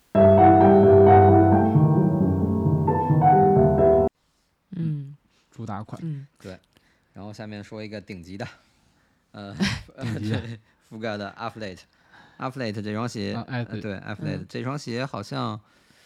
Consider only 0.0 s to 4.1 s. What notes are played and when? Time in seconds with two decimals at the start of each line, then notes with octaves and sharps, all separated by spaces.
0.15 G2 E5
0.38 E3 F#5
0.61 G3 G5
0.83 G2 E5
1.07 G2 F#5
1.28 E3 F#5
1.52 A3 G5
1.75 D#3
1.97 F#3
2.20 F#2
2.42 A3
2.65 D#3
2.87 B3 A5
3.09 D#3
3.21 F#5
3.32 G3
3.56 D#2 E5
3.78 B3 E5